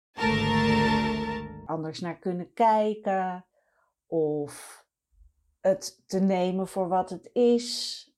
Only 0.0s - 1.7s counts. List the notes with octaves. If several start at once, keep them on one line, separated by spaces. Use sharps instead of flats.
G#1 D2 A3 A#4 A5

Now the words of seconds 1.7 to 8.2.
anders naar kunnen kijken of het te nemen voor wat het is.